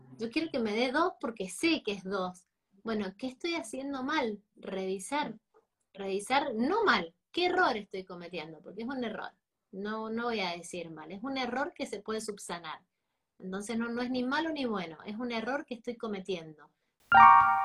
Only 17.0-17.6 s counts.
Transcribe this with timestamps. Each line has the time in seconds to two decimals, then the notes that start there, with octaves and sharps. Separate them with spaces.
17.12 F6
17.15 G5
17.17 A#5
17.20 D6
17.23 C#6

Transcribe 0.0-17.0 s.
yo quiero que me dé dos porque sé que es dos. Bueno, ¿qué estoy haciendo mal? Revisar, revisar, no mal, ¿qué error estoy cometiendo? Porque es un error, no, no voy a decir mal, es un error que se puede subsanar. Entonces no, no es ni malo ni bueno, es un error que estoy cometiendo.